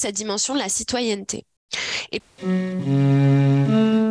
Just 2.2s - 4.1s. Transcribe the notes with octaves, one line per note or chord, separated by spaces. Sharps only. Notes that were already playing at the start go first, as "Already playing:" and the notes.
F#3
C#3
A3